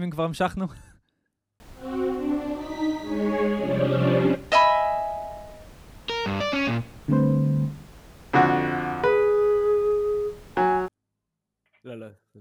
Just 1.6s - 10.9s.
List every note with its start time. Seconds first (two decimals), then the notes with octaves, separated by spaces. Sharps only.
1.74 C4 F#4
2.12 D4
2.52 D#4 B6
3.00 G#3 G#4 C#5
3.57 C3 F3 G3 C#4 D4
4.52 D#5 E5 G#5 B5
6.09 A#4
6.26 G2
6.40 D5
6.53 C#4
6.67 A#2
7.08 D3 G3 A3 C4 B4 C5
8.33 F2 D3 F#4
9.04 G#4 B4
10.57 F#3 G#5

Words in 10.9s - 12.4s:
לא, לא, זה